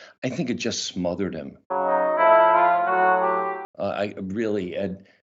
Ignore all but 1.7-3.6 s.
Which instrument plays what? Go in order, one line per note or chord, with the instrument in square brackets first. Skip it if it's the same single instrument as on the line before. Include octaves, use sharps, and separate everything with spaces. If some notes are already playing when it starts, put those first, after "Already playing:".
Already playing: [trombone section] C#3 F#3
D#4
A2 F3 E4
F4
A2 F#3 F#4
G4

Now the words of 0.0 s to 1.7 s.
I think it just smothered him.